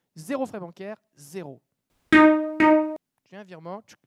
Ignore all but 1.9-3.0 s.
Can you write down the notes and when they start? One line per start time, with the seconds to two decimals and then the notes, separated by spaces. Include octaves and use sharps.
2.12 D#4
2.60 D#4